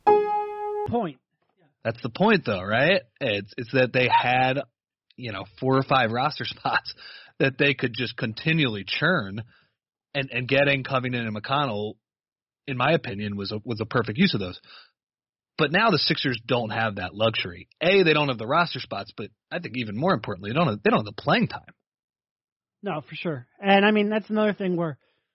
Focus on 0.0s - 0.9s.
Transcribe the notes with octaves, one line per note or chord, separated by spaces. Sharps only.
G#4 G#5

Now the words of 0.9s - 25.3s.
Point. That's the point, though, right? It's it's that they had you know four or five roster spots that they could just continually churn, and and getting Covington and McConnell, in my opinion, was a was a perfect use of those. But now the Sixers don't have that luxury. A, they don't have the roster spots, but I think even more importantly, they don't have, they don't have the playing time. No, for sure. And I mean, that's another thing where,